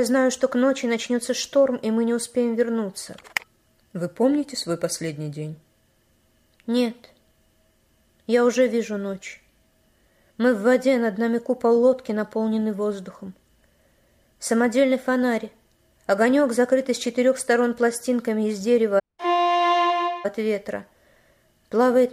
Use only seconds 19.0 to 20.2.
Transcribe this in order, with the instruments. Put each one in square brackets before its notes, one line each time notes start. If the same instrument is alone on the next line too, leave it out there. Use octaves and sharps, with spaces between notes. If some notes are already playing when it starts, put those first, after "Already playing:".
[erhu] F4